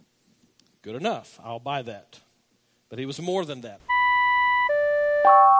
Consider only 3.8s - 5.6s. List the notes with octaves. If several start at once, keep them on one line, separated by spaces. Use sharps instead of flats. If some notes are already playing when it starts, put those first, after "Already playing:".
B5
D5
G5 C#6 E6